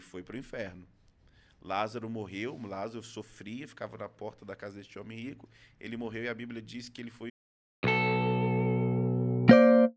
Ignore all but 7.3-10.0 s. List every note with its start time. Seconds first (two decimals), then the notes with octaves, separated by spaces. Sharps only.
7.84 B1 A4
9.49 A#3 C5 D5